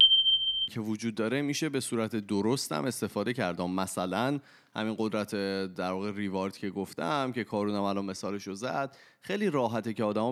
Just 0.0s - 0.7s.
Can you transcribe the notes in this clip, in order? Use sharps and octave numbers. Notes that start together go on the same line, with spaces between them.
G7